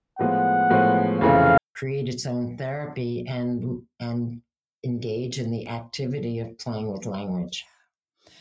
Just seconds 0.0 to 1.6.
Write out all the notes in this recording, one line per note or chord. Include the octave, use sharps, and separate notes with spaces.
A2 F3 G#3 B3 F#5
A2 F3 G#3 B3
F1 F2 C#3 E3 A3 F5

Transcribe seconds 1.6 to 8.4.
create its own therapy and and engage in the activity of playing with language.